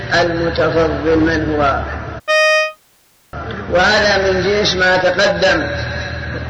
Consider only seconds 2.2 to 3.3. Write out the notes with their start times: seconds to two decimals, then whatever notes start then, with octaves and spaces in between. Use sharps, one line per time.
2.29 D#5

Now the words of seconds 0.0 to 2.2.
المتفضل من هو.